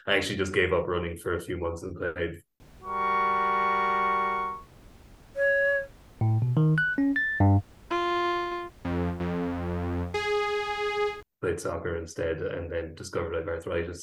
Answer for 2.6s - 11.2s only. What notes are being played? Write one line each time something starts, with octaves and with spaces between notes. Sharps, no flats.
G3 F#4 A#4 C#6
C#5
A2
B2
D#3
F#6
C#4
A6
G2
F4
F2
F2
G#4